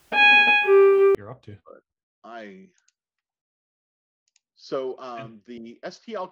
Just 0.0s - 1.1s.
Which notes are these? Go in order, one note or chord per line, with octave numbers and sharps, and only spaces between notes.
G#5
G4